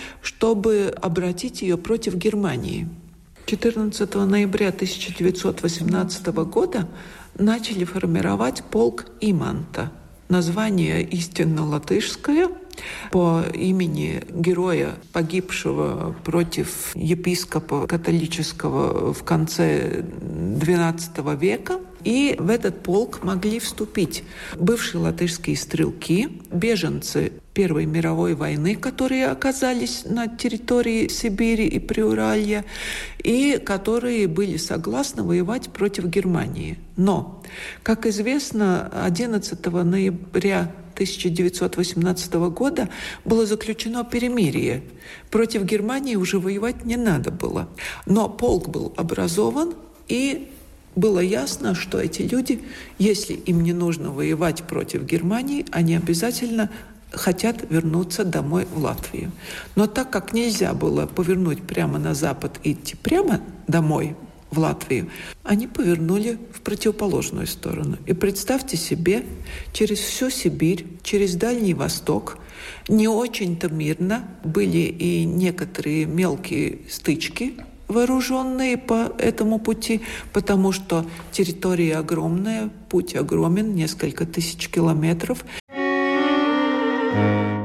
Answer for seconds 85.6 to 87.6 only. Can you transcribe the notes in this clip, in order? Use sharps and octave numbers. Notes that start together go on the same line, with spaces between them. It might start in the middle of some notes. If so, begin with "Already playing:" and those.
C#4 F#4
D4
C4 A#4
G#2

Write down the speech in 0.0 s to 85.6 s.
чтобы обратить ее против Германии. 14 ноября 1918 года начали формировать полк Иманта. Название истинно латышское– по имени героя, погибшего против епископа католического в конце XII века. И в этот полк могли вступить бывшие латышские стрелки, беженцы Первой мировой войны, которые оказались на территории Сибири и Приуралья, и которые были согласны воевать против Германии. Но, как известно, 11 ноября 1918 года было заключено перемирие. Против Германии уже воевать не надо было. Но полк был образован, и было ясно, что эти люди, если им не нужно воевать против Германии, они обязательно хотят вернуться домой в Латвию. Но так как нельзя было повернуть прямо на запад и идти прямо домой, в Латвию, они повернули в противоположную сторону. И представьте себе, через всю Сибирь, через Дальний Восток, не очень-то мирно были и некоторые мелкие стычки, вооруженные по этому пути, потому что территория огромная, путь огромен, несколько тысяч километров.